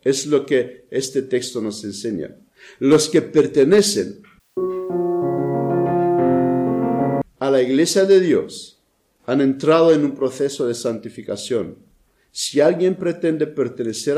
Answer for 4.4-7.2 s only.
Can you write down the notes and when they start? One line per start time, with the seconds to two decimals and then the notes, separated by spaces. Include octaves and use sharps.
4.57 F#3 F#4
4.89 F3 F4
5.21 C#3 C#4
5.38 C#3 C#4
5.53 A#3
5.70 F3 F4
5.86 F3 F4
6.18 C3 C4
6.67 A3
6.82 A#3
6.98 C#3 C#4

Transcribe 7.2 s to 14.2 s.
a la iglesia de Dios han entrado en un proceso de santificación. Si alguien pretende pertenecer